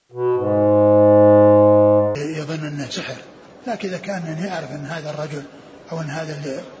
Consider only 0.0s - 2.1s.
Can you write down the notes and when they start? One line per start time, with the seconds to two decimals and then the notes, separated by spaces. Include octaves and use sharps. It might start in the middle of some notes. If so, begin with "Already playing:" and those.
0.12 B2
0.34 G#2